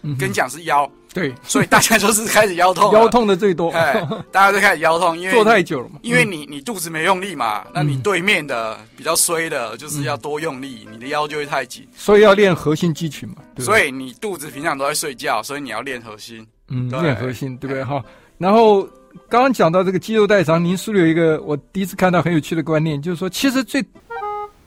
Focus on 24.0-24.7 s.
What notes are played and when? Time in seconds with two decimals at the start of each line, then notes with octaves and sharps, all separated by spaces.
24.10 A#4
24.16 G5
24.22 G#4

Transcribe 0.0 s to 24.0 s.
嗯、跟你讲是腰，对，所以大家就是开始腰痛，腰痛的最多，哎，大家都开始腰痛，因为 坐太久了嘛，因为你你肚子没用力嘛，嗯、那你对面的比较衰的，就是要多用力，嗯、你的腰就会太紧，所以要练核心肌群嘛，所以你肚子平常都在睡觉，所以你要练核心，嗯，练对核心，对不对？哈？哎、然后。刚刚讲到这个肌肉代偿，您书里有一个我第一次看到很有趣的观念，就是说，其实最